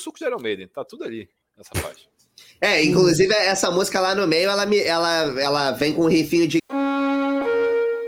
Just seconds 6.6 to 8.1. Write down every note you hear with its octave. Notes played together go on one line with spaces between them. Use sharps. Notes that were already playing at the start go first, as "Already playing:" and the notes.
C#4
A#4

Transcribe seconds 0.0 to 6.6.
suco de Iron Maiden, tá tudo ali nessa faixa. É, inclusive essa música lá no meio, ela, ela, ela vem com um rifinho de